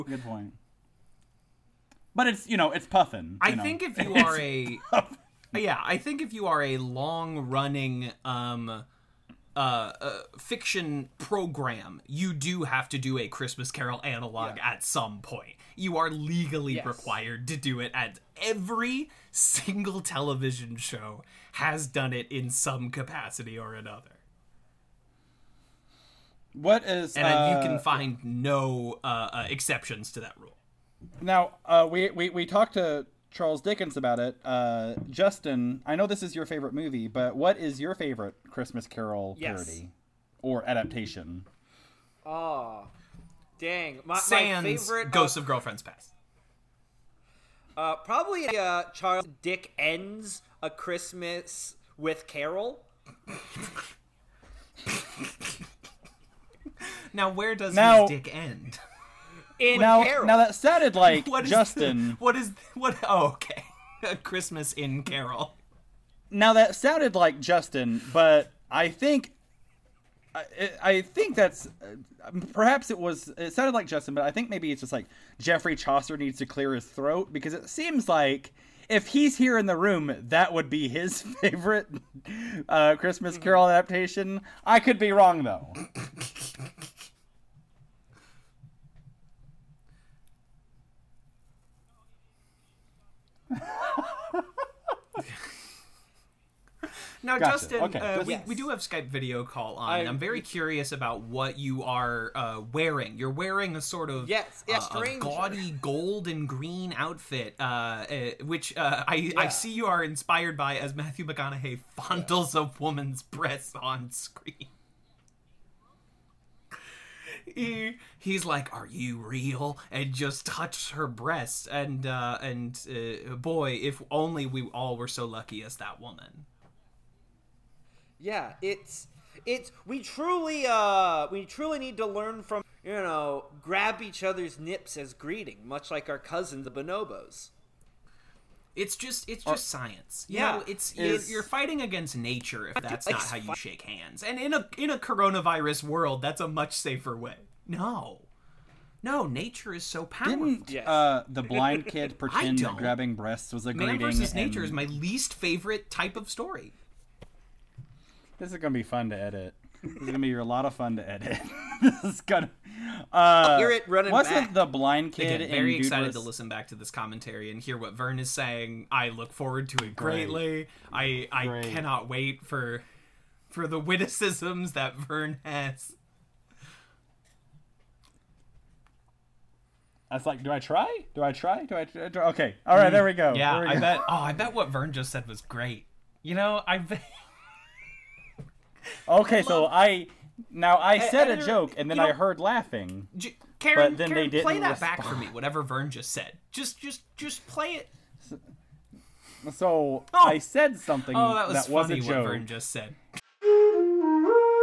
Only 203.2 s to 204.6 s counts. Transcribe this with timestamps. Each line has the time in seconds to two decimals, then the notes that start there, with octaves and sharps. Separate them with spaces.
203.43 G#4
203.72 F4
204.01 D#4
204.29 A#4